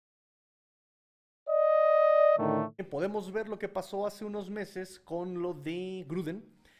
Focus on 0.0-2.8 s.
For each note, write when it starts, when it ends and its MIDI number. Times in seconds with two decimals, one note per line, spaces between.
1.49 2.34 74
1.49 2.34 75
2.38 2.62 45
2.38 2.62 50
2.38 2.62 51
2.38 2.62 57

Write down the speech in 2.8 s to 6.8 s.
¿eh? Podemos ver lo que pasó hace unos meses con lo de Gruden